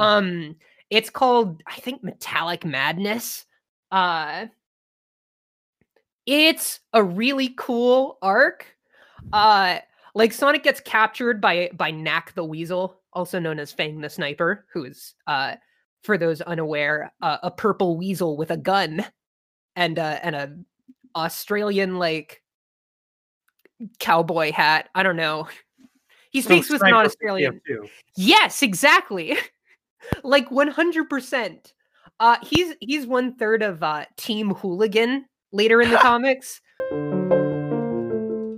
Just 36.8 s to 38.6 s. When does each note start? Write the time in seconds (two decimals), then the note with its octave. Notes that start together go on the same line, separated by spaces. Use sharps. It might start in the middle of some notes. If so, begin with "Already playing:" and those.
Already playing: C5
36.91 D3
37.12 F#3
37.31 D3 C5
37.52 D3
37.71 A#3
37.91 A#2
38.10 A3
38.30 A3